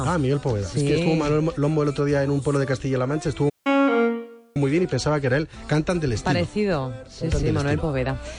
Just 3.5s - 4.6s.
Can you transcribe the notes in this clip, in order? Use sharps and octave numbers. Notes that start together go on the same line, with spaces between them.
C#4
A#3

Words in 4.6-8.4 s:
muy bien y pensaba que era él. Cantan del estilo. Parecido. Sí, Cantan sí, Manuel estilo. Poveda.